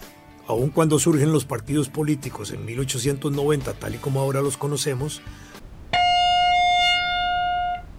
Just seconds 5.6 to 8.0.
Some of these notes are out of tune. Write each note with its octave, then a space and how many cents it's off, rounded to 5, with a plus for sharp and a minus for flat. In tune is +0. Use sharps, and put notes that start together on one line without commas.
F5 +35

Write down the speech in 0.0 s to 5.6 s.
Aun cuando surgen los partidos políticos en 1890, tal y como ahora los conocemos,